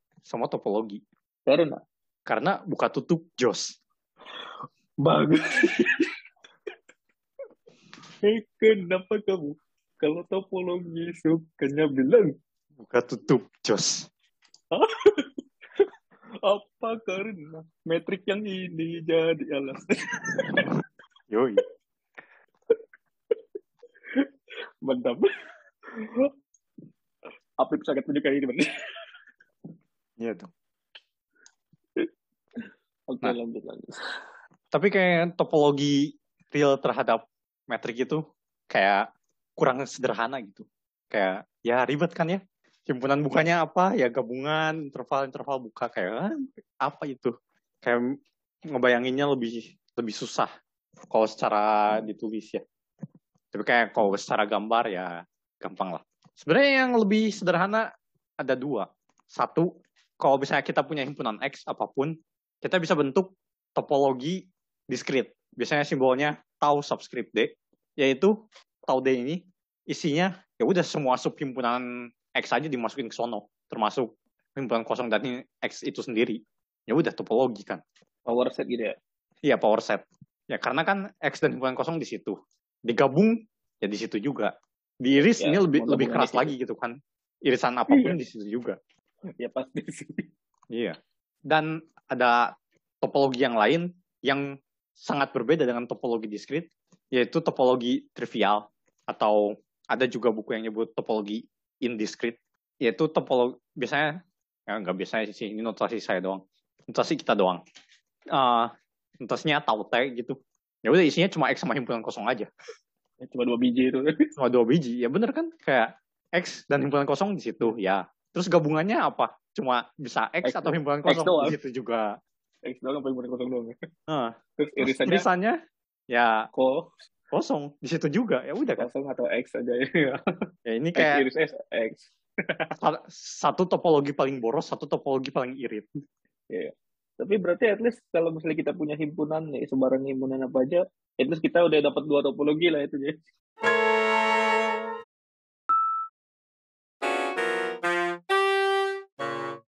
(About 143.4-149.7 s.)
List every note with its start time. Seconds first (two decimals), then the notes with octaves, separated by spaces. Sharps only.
143.63 A3 A4 A#4 C#5 A#5 C6 G#6
145.69 E6
147.02 B3 C#4 D4 F4 F#4 G#4
147.37 F3 F#3 B3 E4 A#4
147.83 F3
148.30 G4
149.20 A#2 C#3 C#5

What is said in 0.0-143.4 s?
sama topologi. Karena Karena buka tutup jos. bagus. Hei, kenapa kamu kalau topologi sukanya bilang Buka tutup jos. Apa karena metrik yang ini jadi alasan? Yoi. Mantap. Apa itu sangat menyukai ini, Bang? Iya tuh. Oke, Nah. lanjut lanjut. Tapi kayak topologi real terhadap metrik itu kayak kurang sederhana gitu. Kayak ya ribet kan ya. Himpunan bukanya apa? Ya gabungan interval-interval buka kayak ah, apa itu? Kayak ngebayanginnya lebih lebih susah kalau secara ditulis ya. Tapi kayak kalau secara gambar ya gampang lah. Sebenarnya yang lebih sederhana ada dua. Satu, kalau misalnya kita punya himpunan X apa pun, kita bisa bentuk topologi diskrit. Biasanya simbolnya tau subscript D, yaitu tau D ini isinya ya udah semua subhimpunan X aja dimasukin ke sono, termasuk himpunan kosong dan X itu sendiri. Ya udah topologi kan. Power set gitu ya. Iya power set. Ya karena kan X dan himpunan kosong di situ. Digabung ya di situ juga. Di iris Ya, ini lebih lebih keras di lagi gitu kan. Irisan apa pun di situ juga. Ya pasti sih. Iya. Dan ada topologi yang lain yang sangat berbeda dengan topologi diskrit, yaitu topologi trivial atau ada juga buku yang nyebut topologi indiskrit, yaitu topologi biasanya ya nggak biasanya sih ini notasi saya doang, notasi kita doang. Eh notasinya tau T gitu. Ya udah isinya cuma x sama himpunan kosong aja, Cuma dua biji itu. cuma dua biji. Ya bener kan kayak x dan himpunan kosong di situ ya. Terus gabungannya apa? Cuma bisa x, X atau himpunan kosong di situ juga. X doang apa yang kosong doang. Nah, Terus Terus irisannya irisannya ya ko kosong di situ juga ya udah kan kosong atau X aja ya. ya ini X kayak X. sa- satu topologi paling boros satu topologi paling irit Tapi berarti at least kalau misalnya kita punya himpunan nih, sebaran himpunan apa aja, at least kita udah dapat dua topologi lah itu ya.